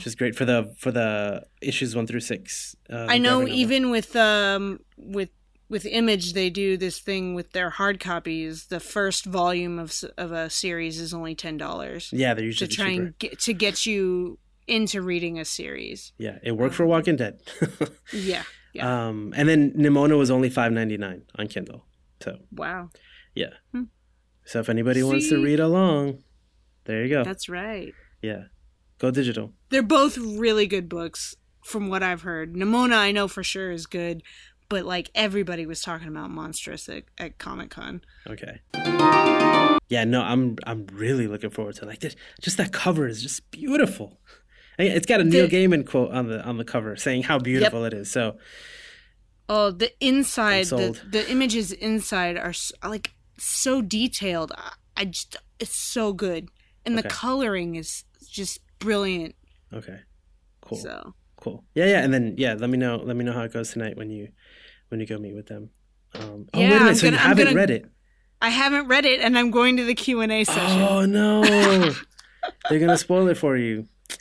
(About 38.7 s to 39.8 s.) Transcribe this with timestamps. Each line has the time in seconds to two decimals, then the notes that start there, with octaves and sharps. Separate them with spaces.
38.74 G5
38.85 F4 F5
38.99 D#4 D#5
39.12 G4 G5
39.26 F4 F5
39.40 D#4 D#5
39.53 D4 D5